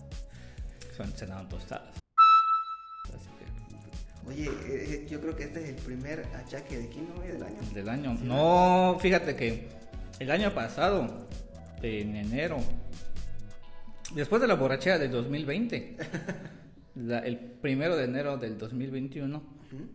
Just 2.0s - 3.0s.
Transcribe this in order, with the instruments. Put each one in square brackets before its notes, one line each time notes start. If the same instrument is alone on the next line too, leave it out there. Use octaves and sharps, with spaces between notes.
[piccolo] E6